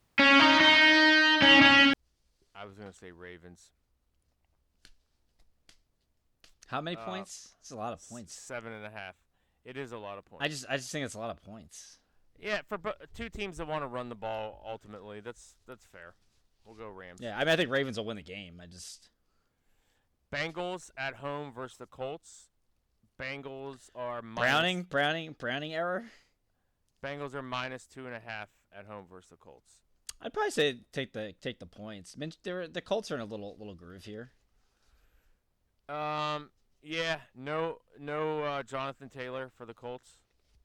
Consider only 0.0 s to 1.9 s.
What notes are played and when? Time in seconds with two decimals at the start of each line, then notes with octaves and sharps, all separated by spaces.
0.19 C#4
0.39 D#4
0.60 D#4
1.42 C#4
1.61 C#4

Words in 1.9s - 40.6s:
I was gonna say Ravens. How many Uh, points? It's a lot of points. Seven and a half. It is a lot of points. I just I just think it's a lot of points. Yeah, for two teams that want to run the ball. Ultimately, that's that's fair. We'll go Rams. Yeah, I mean I think Ravens will win the game. I just Bengals at home versus the Colts. Bengals are minus, Browning, Browning, Browning error. Bengals are minus two and a half at home versus the Colts. I'd probably say take the take the points. Min- they're- The Colts are in a little little groove here. Um, yeah, no, no, uh, Jonathan Taylor for the Colts.